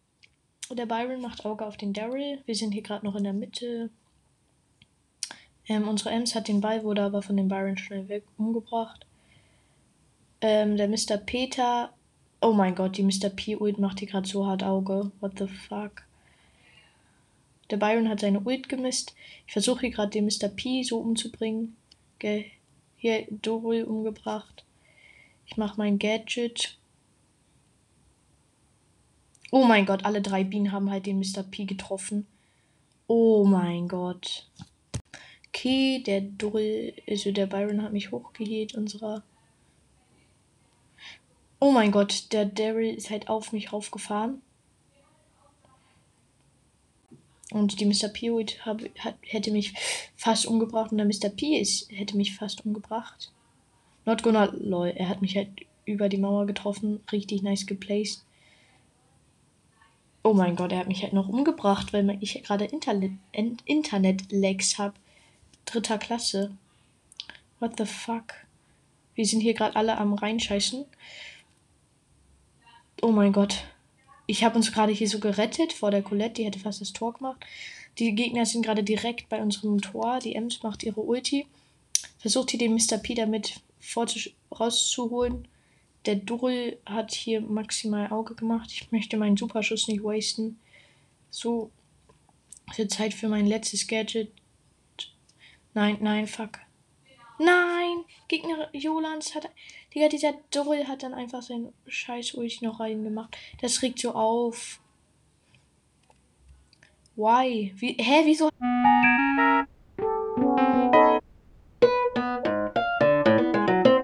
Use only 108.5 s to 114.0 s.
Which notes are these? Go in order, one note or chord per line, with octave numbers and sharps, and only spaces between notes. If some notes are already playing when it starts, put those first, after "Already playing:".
B3
G#5 A#5
G#6 D7 E7
C#4
A#4 E5 A#5
G4 A4
B3 C#4
C4
B3
D#4 A4 C#5 D#5 B5
B4
B3
G#2
F5
D3
A2
B3
G#3
F#3
C4